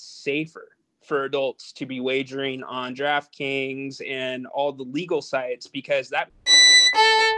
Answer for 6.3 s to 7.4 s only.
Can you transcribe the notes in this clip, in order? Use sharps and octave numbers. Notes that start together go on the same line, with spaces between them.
B6
A4